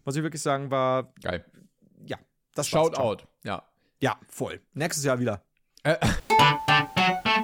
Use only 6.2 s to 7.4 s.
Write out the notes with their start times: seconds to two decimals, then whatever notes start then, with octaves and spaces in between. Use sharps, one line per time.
6.30 A4
6.39 D3 B4
6.68 D3 G5
6.97 F#3 F#5
7.26 A3